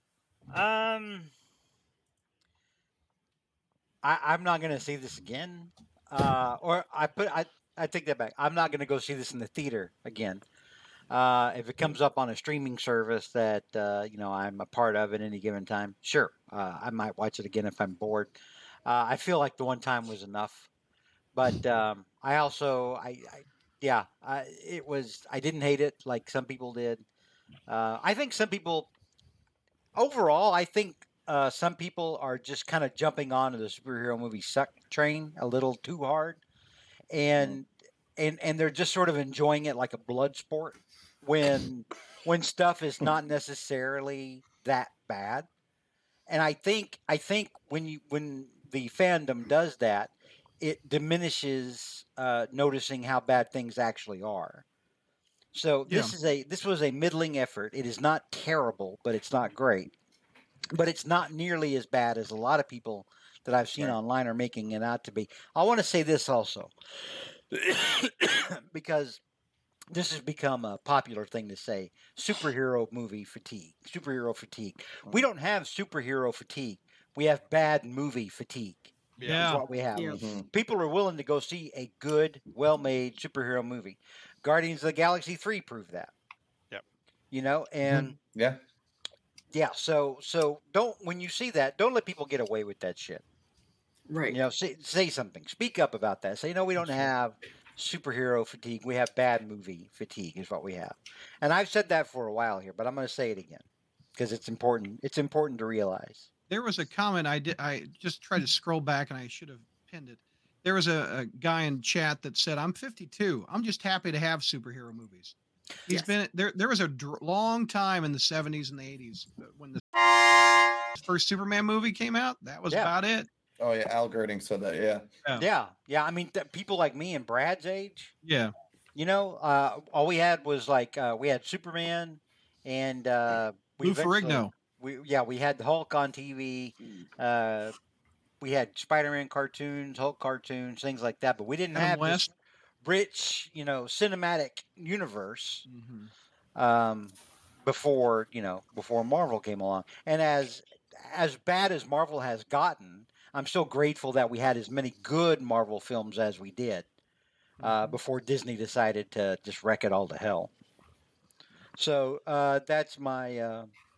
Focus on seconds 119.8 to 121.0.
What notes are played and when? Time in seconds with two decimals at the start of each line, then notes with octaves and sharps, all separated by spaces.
119.96 F4 D5 G#5 A#5 C6